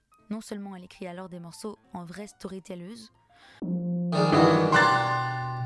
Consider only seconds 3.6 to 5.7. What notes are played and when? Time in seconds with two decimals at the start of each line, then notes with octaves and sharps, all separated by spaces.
3.62 F3
4.13 D#3 G3 G#3
4.32 G2 D#3 E3 F#3
4.72 B2 D4 G4 A#5 C6 F#6 A6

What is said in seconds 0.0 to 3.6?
Non seulement elle écrit alors des morceaux en vraie storytelleuse,